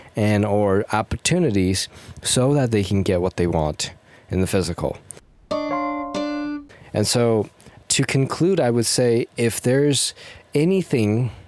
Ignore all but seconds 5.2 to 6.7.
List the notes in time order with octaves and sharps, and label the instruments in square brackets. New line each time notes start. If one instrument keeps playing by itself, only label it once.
[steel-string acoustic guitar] D4 [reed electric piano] D5 D#5 C#6
[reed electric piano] C#5 F5 C6
[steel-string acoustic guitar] D4 D5